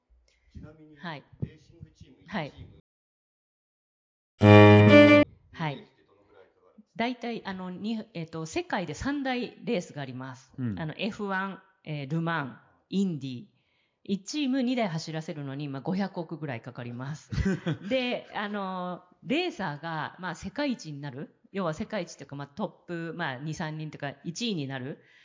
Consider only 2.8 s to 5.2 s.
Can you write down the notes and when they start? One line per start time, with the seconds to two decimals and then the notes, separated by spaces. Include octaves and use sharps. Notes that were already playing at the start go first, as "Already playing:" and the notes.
4.42 G#2
4.90 D4